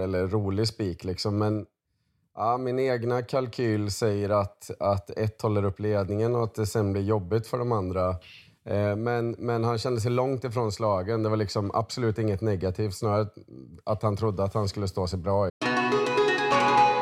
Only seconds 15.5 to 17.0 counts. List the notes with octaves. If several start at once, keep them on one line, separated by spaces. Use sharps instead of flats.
B2 B3 D#4
F#4
G#4
B4
G#4
F#4
G#4
B2 G#3 B3 C#5
B4
G#4
B4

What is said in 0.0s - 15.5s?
eller rolig spik. Liksom. Men ja, min egna kalkyl säger att, att ett håller upp ledningen och att det sen blir jobbigt för de andra. Eh, Men, men han kände sig långt ifrån slagen. Det var liksom absolut inget negativt. Snarare att han trodde att han skulle stå sig bra